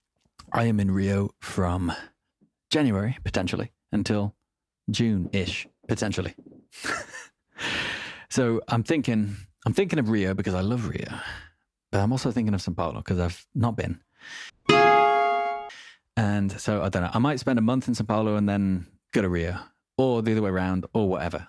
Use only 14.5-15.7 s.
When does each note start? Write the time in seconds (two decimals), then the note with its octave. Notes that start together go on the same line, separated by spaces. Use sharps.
14.69 G#4 F5 C#6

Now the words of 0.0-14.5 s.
I am in Rio from January, potentially, until June ish, potentially. so I'm thinking, I'm thinking of Rio because I love Rio, but I'm also thinking of Sao Paulo because I've not been.